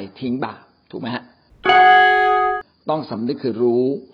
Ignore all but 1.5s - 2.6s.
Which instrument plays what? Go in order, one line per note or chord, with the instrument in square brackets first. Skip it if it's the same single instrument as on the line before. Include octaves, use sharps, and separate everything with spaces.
[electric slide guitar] F#4 F#5 [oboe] G#4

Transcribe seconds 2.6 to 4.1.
ต้องสำนึกคือรู้